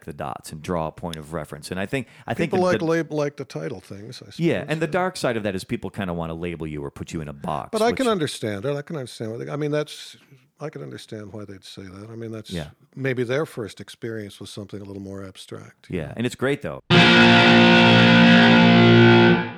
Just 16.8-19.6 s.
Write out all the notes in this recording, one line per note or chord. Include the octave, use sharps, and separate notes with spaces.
F3 A#3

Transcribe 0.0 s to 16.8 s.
the dots and draw a point of reference. And I think I think People the- like the- like the title things. I suppose. Yeah, and the dark side of that is people kind of want to label you or put you in a box. but I which- can understand it. I can understand. What they, I mean, that's I can understand why they'd say that. I mean, that's Yeah. maybe their first experience was something a little more abstract. Yeah, and it's great though.